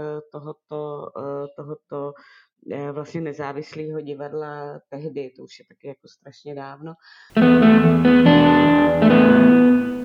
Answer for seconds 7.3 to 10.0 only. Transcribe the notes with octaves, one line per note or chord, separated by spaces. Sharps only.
A3
E2 B3
A3
E2
B3
E2 D4
E2
A3
A2 B3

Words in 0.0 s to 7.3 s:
tohoto, tohoto vlastně nezávislého divadla tehdy, to už je taky jako strašně dávno.